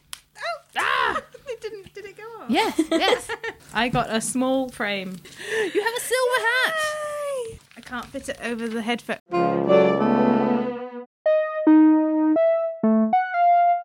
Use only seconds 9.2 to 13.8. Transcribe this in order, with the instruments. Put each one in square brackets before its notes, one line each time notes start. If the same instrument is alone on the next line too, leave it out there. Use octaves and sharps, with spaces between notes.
[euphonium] C#2 [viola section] F3 [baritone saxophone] F4
[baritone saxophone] F#3 [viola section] A4 D5
[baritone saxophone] A3 [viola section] B3
[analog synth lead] D#5
D#4
E5
A3
F#5
F5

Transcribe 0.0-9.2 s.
Ah! it didn't. Did it go off? Yes, yes. I got a small frame. you have a silver hat. I can't fit it over the headphone.